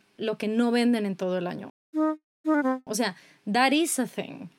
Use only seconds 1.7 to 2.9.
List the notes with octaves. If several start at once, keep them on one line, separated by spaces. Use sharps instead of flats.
D#4
D#4
D4
C4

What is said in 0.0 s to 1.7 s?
lo que no venden en todo el año.